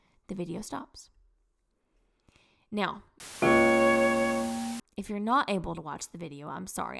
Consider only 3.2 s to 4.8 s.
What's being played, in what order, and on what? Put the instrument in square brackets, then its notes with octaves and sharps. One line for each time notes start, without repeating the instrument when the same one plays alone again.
[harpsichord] C#2 [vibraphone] A#3 G5 [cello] C#5